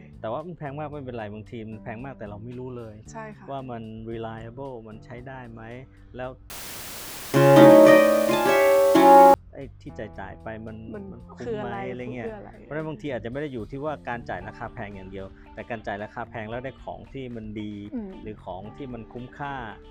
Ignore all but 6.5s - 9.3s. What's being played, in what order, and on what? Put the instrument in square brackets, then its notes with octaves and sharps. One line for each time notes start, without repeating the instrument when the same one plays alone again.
[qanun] C#3 F4
F#3 A3 D#4 E4
B4 D5 D#5 G5
F4 G#5 A5
G4 C#5 E5
F#3 C#4 E4 F4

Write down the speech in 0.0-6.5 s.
แต่ว่ามันแพงมากไม่เป็นไรบางทีมันแพงมากแต่เราไม่รู้เลยใช่ค่ะว่ามัน reliable มันใช้ได้ไหม แล้ว